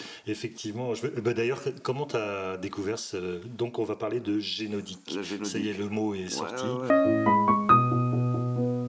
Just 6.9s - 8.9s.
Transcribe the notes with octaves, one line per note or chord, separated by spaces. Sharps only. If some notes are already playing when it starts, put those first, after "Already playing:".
Already playing: C#4 D#5
A2
G#3 B5
G#3 C#6
B2 D#6
B2
B2
B2
B3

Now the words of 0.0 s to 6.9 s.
effectivement. Je, ben d'ailleurs, comment tu as découvert ce. Donc, on va parler de génodique. Ça y est, le mot est sorti.